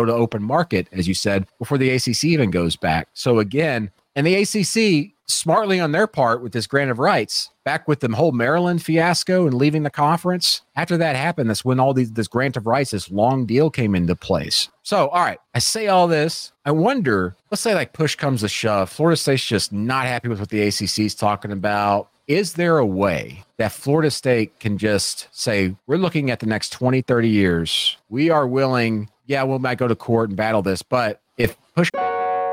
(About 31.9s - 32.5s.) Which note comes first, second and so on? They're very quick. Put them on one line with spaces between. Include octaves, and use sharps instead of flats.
C#5 F#5 A#4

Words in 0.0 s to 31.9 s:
to open market, as you said, before the ACC even goes back. So again, and the ACC smartly on their part with this grant of rights back with the whole Maryland fiasco and leaving the conference. After that happened, that's when all these this grant of rights, this long deal came into place. So, all right, I say all this. I wonder, let's say like push comes to shove, Florida State's just not happy with what the ACC is talking about. Is there a way that Florida State can just say, we're looking at the next 20, 30 years. We are willing, yeah, we might go to court and battle this, but if push